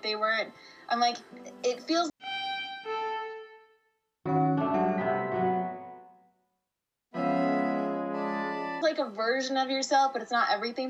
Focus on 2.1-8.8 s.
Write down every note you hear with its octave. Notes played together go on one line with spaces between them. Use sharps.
G5
A4
D#3 C#4 F#4 F#5
A3 D4
F#3 G3 D4 F#5
C3 B3 C4 B6
F#3 B3 F#4
F3 G#3 B3 C#4 E5 F5 B5
D5 A5 B5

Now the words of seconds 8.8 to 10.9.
like a version of yourself, but it's not everything.